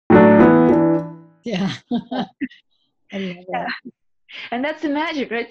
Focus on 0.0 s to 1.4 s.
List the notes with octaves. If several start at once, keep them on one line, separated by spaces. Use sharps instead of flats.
A2 F#3 D4
E3 B3 E4
E3 D4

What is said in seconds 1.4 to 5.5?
yeah. yeah and that's the magic right?